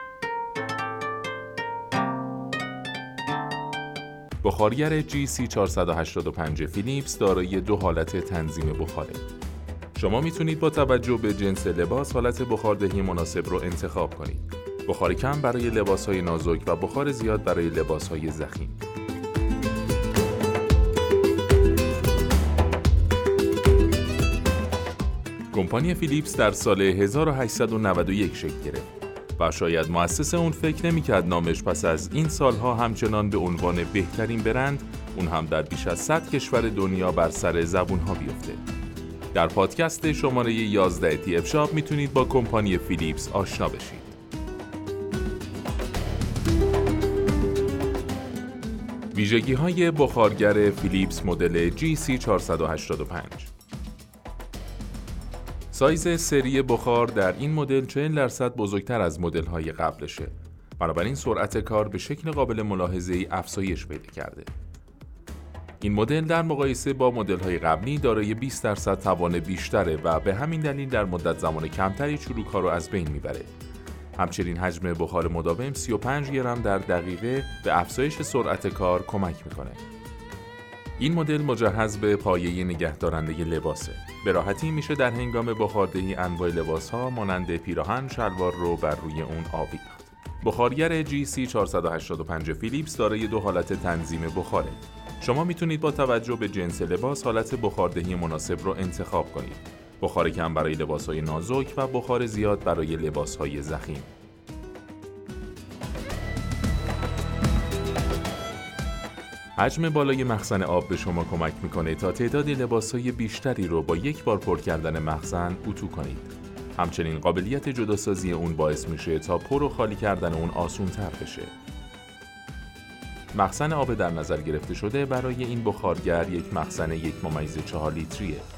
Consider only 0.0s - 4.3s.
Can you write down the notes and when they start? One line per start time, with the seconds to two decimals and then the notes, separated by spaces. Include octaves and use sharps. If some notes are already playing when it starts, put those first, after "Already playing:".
Already playing: C5
0.22 A#4
0.55 A2 A3 C4 A4
0.69 A4
0.78 G4
1.01 D5
1.24 C5
1.58 A#4
1.92 C3 G3 A#3
2.53 D#5
2.60 F#5
2.85 A5
2.94 G5
3.18 A#5
3.27 D3 A3 C4 A5
3.51 A#5
3.73 G5
3.96 G5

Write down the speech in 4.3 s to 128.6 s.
بخارگر GC 485 فیلیپس دارای دو حالت تنظیم بخاره. شما می‌تونید با توجه به جنس لباس حالت بخاردهی مناسب رو انتخاب کنید. بخار کم برای لباس های نازک و بخار زیاد برای لباس های زخیم. کمپانی فیلیپس در سال 1891 شکل گرفت و شاید مؤسس اون فکر نمی‌کرد نامش پس از این سالها همچنان به عنوان بهترین برند اون هم در بیش از 100 کشور دنیا بر سر زبونها بیفته. در پادکست شماره 11 تی اف شاپ می‌تونید با کمپانی فیلیپس آشنا بشید. ویژگی های بخارگر فیلیپس مدل GC485 سایز سری بخار در این مدل 40 درصد بزرگتر از مدل های قبلشه. بنابراین سرعت کار به شکل قابل ملاحظه ای افزایش پیدا کرده. این مدل در مقایسه با مدل های قبلی دارای 20 درصد توان بیشتره و به همین دلیل در مدت زمان کمتری چروک ها رو از بین می‌بره. همچنین حجم بخار مداوم 35 گرم در دقیقه به افزایش سرعت کار کمک می‌کنه. این مدل مجهز به پایه نگهدارنده لباسه. به راحتی میشه در هنگام بخاردهی انواع لباس ها مانند پیراهن شلوار رو بر روی اون آویخت. بخارگر GC 485 فیلیپس دارای دو حالت تنظیم بخاره. شما می‌تونید با توجه به جنس لباس حالت بخاردهی مناسب رو انتخاب کنید. بخار کم برای لباسهای نازک و بخار زیاد برای لباسهای زخیم. حجم بالای مخزن آب به شما کمک می‌کنه تا تعداد لباسهای بیشتری رو با یک بار پر کردن مخزن اتو کنید. همچنین قابلیت جداسازی اون باعث میشه تا پر و خالی کردن اون آسون تر بشه. مخزن آب در نظر گرفته شده برای این بخارگر یک مخزن یک ممیز چهار لیتریه